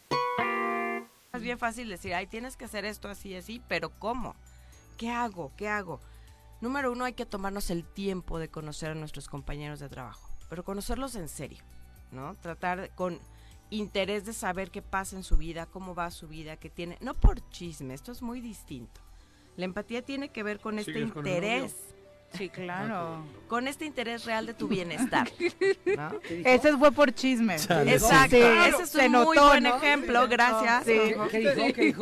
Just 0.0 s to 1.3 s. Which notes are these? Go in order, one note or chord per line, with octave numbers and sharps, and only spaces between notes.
B4 C#6
A#3 F4 G4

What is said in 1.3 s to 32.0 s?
Es bien fácil decir, ay, tienes que hacer esto así, así, pero ¿cómo? ¿Qué hago? ¿Qué hago? Número uno, hay que tomarnos el tiempo de conocer a nuestros compañeros de trabajo, pero conocerlos en serio, ¿no? Tratar con interés de saber qué pasa en su vida, cómo va su vida, qué tiene, no por chisme, esto es muy distinto. La empatía tiene que ver con este ¿Sigues con el interés. Sí, claro. Con este interés real de tu bienestar. ¿no? Ese fue por chisme. Exacto, Sí, ese es un muy buen ¿no? ejemplo, gracias. Sí. ¿Qué dijo? ¿Qué dijo?